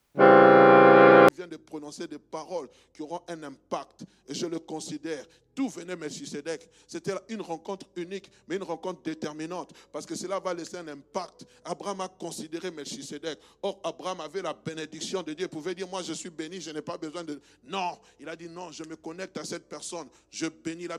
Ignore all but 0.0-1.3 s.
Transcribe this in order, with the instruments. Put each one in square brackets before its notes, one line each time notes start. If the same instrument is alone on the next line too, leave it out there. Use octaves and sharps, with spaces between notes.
[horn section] C#3 E3 G3 C4 F4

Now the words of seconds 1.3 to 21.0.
vient de prononcer des paroles qui auront un impact. Et je le considère tout venait Melchisedec. C'était une rencontre unique, mais une rencontre déterminante, parce que cela va laisser un impact. Abraham a considéré Melchisedec. Or, Abraham avait la bénédiction de Dieu. Il pouvait dire, moi je suis béni, je n'ai pas besoin de... Non, il a dit, non, je me connecte à cette personne, je bénis. La